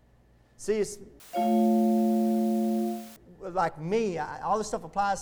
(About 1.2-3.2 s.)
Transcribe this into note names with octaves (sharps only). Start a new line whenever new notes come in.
A3 F4 C#5 F5